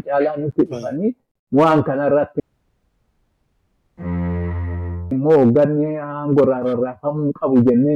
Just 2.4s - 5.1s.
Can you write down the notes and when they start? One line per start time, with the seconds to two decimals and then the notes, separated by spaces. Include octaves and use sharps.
4.00 F2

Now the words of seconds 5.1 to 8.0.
immoo hoogganni aangorraa rarraafamuu qabu jennee